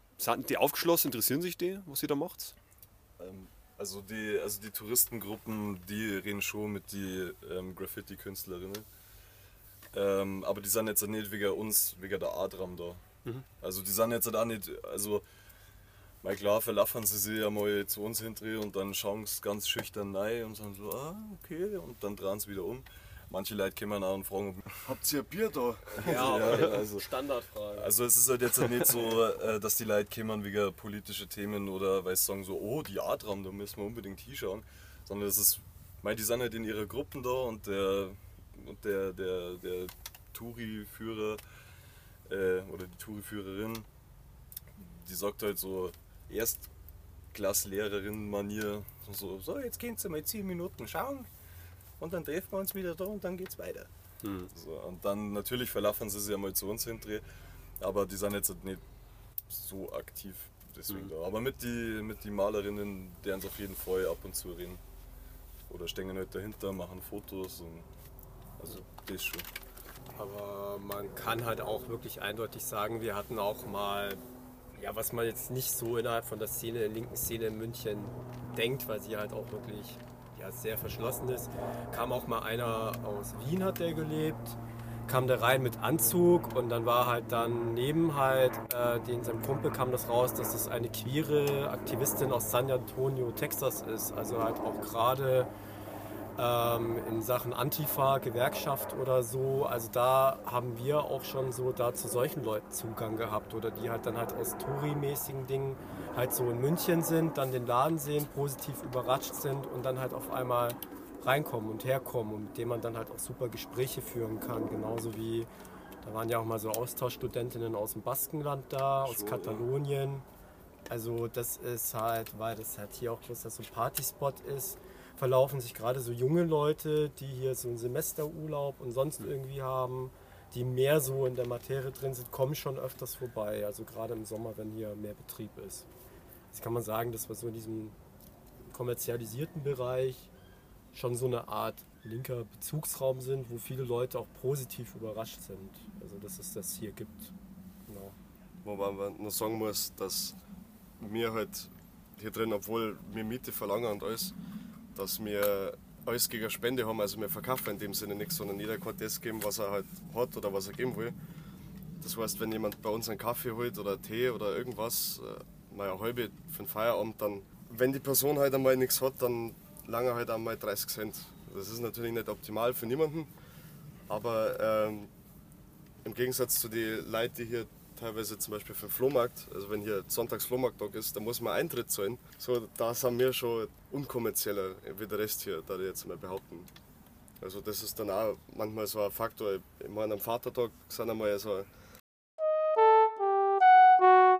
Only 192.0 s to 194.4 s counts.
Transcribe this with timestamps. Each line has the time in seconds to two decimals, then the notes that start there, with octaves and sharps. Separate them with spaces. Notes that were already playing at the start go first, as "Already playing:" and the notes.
192.40 D#5
192.77 A4
193.20 G4
193.61 F#5
194.01 F#4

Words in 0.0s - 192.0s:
sind die aufgeschlossen, interessieren sich die, was ihr da macht? Ähm, also die, also die Touristengruppen, die reden schon mit die ähm, Graffiti-Künstlerinnen. Ähm, aber die sind jetzt nicht wegen uns, wegen der Adram da. Also die sind jetzt auch nicht, also mal klar verlaffen sie sich ja mal zu uns hindrehen und dann schauen sie ganz schüchtern rein und sagen so, ah, okay, und dann drehen sie wieder um. Manche Leute kommen auch und fragen, Habt ihr Bier da? Ja, aber also- Standardfrage. Also es ist halt jetzt nicht so, äh, dass die Leute kommen wegen politische Themen oder weil sie sagen so, oh, die Adram, da müssen wir unbedingt hinschauen. Sondern es ist, mein, die sind halt in ihre Gruppen da und der, und der, der, der Touri-Führer äh, oder die Touri-Führerin, die sagt halt so, Erstklasslehrerin-Manier, so, so, jetzt gehen Sie mal 10 Minuten schauen und dann treffen wir uns wieder da und dann geht's weiter. So, und dann natürlich verlaufen sie sich einmal zu uns hindrehen. Aber die sind jetzt nicht so aktiv deswegen mhm. da. Aber mit die, mit die Malerinnen, deren es auf jeden Fall ab und zu reden. Oder stehen halt dahinter, machen Fotos und also das schon. Aber man kann halt auch wirklich eindeutig sagen, wir hatten auch mal, ja, was man jetzt nicht so innerhalb von der Szene, der linken Szene in München denkt, weil sie halt auch wirklich ja, sehr verschlossen ist. Kam auch mal einer aus Wien, hat der gelebt kam der rein mit Anzug und dann war halt dann neben halt, äh, den seinem Kumpel kam das raus, dass das eine queere Aktivistin aus San Antonio, Texas ist. Also halt auch gerade ähm, in Sachen Antifa, Gewerkschaft oder so. Also da haben wir auch schon so da zu solchen Leuten Zugang gehabt oder die halt dann halt aus Touri-mäßigen Dingen halt so in München sind, dann den Laden sehen, positiv überrascht sind und dann halt auf einmal reinkommen und herkommen und mit dem man dann halt auch super Gespräche führen kann. Genauso wie, da waren ja auch mal so Austauschstudentinnen aus dem Baskenland da, aus Katalonien. Also das ist halt, weil das halt hier auch bloß so ein Partyspot ist, verlaufen sich gerade so junge Leute, die hier so einen Semesterurlaub und sonst irgendwie haben, die mehr so in der Materie drin sind, kommen schon öfters vorbei. Also gerade im Sommer, wenn hier mehr Betrieb ist. Jetzt kann man sagen, dass wir so in diesem kommerzialisierten Bereich schon so eine Art linker Bezugsraum sind, wo viele Leute auch positiv überrascht sind. Also dass es das hier gibt. Genau. Wobei man nur sagen muss, dass wir halt hier drin, obwohl wir Miete verlangen und alles, dass wir alles gegen Spende haben. Also wir verkaufen in dem Sinne nichts, sondern jeder kann das geben, was er halt hat oder was er geben will. Das heißt, wenn jemand bei uns einen Kaffee holt oder Tee oder irgendwas, äh, mal eine halbe für den Feierabend, dann, wenn die Person halt einmal nichts hat, dann lange halt einmal 30 Cent. Das ist natürlich nicht optimal für niemanden, aber ähm, im Gegensatz zu den Leuten, die hier teilweise zum Beispiel für den Flohmarkt, also wenn hier Sonntags Flohmarkttag ist, da muss man Eintritt zahlen. So, da sind wir schon unkommerzieller wie der Rest hier, da ich jetzt mal behaupten. Also das ist dann auch manchmal so ein Faktor. Ich meine, am Vatertag sind einmal so